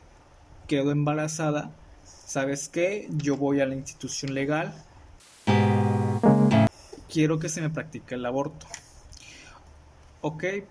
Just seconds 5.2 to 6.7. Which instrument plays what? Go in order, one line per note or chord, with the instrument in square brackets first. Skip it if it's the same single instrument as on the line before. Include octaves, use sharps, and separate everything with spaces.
[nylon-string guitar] G#2 B2 G4
[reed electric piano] C#3 G#3 A#3
[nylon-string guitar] F2 A2 C#3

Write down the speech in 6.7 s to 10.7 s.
quiero que se me practique el aborto. Ok,